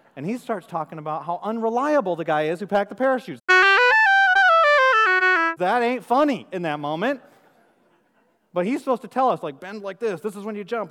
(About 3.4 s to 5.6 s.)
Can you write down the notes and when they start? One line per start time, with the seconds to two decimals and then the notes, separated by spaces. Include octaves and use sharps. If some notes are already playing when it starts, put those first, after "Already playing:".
3.49 F#4
3.63 G4
3.78 B4
3.92 A5
4.06 G5
4.27 F#5
4.35 G5
4.43 F#5
4.49 E5
4.64 D5
4.78 C5
4.93 A4
5.07 F#4
5.21 F#4
5.36 E4